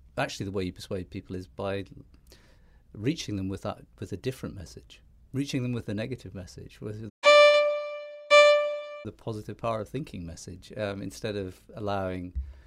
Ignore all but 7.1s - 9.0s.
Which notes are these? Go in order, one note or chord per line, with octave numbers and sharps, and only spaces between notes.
D5
D5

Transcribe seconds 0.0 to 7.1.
actually the way you persuade people is by reaching them with that with a different message, reaching them with a negative message, with